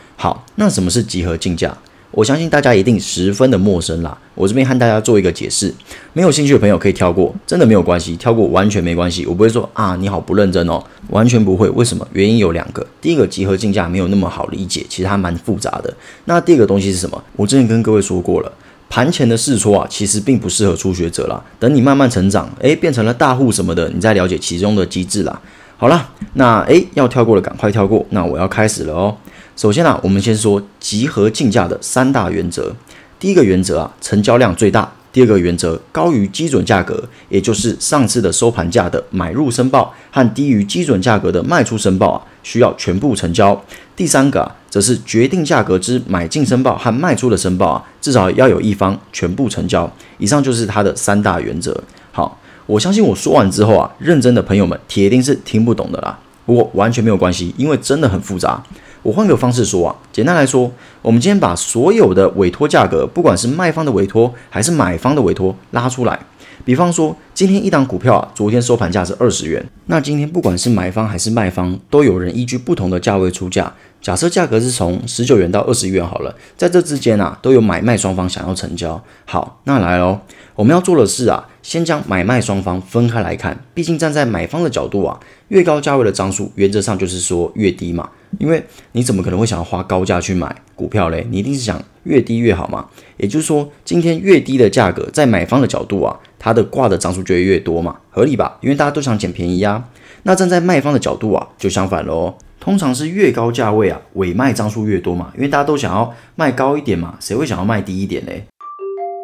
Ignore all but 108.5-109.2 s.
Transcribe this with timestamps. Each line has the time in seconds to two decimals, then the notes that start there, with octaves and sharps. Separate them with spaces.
108.61 D6
108.79 G4
108.97 F5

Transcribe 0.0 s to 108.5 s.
好，那什么是集合竞价？我相信大家一定十分的陌生啦。我这边和大家做一个解释，没有兴趣的朋友可以跳过，真的没有关系，跳过完全没关系。我不会说啊，你好不认真哦，完全不会。为什么？原因有两个。第一个，集合竞价没有那么好理解，其实它蛮复杂的。那第二个东西是什么？我之前跟各位说过了，盘前的试错啊，其实并不适合初学者啦。等你慢慢成长，诶，变成了大户什么的，你再了解其中的机制啦。好了，那诶，要跳过了，赶快跳过。那我要开始了哦。首先啊，我们先说集合竞价的三大原则。第一个原则啊，成交量最大；第二个原则，高于基准价格，也就是上次的收盘价的买入申报和低于基准价格的卖出申报啊，需要全部成交。第三个啊，则是决定价格之买进申报和卖出的申报啊，至少要有一方全部成交。以上就是它的三大原则。好，我相信我说完之后啊，认真的朋友们铁定是听不懂的啦。不过完全没有关系，因为真的很复杂。我换个方式说啊，简单来说，我们今天把所有的委托价格，不管是卖方的委托还是买方的委托拉出来。比方说，今天一档股票啊，昨天收盘价是二十元，那今天不管是买方还是卖方，都有人依据不同的价位出价。假设价格是从十九元到二十元好了，在这之间啊，都有买卖双方想要成交。好，那来喽，我们要做的是啊，先将买卖双方分开来看，毕竟站在买方的角度啊，越高价位的张数，原则上就是说越低嘛。因为你怎么可能会想要花高价去买股票嘞？你一定是想越低越好嘛。也就是说，今天越低的价格，在买方的角度啊，它的挂的张数就会越多嘛，合理吧？因为大家都想捡便宜呀。那站在卖方的角度啊，就相反喽。通常是越高价位啊，尾卖张数越多嘛，因为大家都想要卖高一点嘛，谁会想要卖低一点嘞？